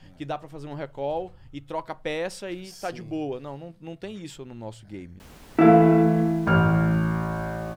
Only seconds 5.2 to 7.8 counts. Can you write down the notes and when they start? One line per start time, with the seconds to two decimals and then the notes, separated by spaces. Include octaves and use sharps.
5.59 E3 A3 E4 F5
6.47 A1 F6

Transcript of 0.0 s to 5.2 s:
Que dá para fazer um recall e troca a peça e tá de Sim. boa. Não, não, não tem isso no nosso game.